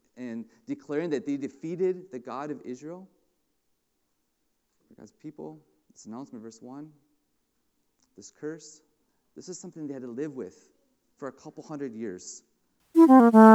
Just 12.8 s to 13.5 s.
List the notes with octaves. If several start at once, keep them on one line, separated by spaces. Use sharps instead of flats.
E4
C4
A#3
A3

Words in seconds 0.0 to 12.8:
and declaring that they defeated the God of Israel. For God's people, this announcement, verse 1, this curse, this is something they had to live with for a couple hundred years.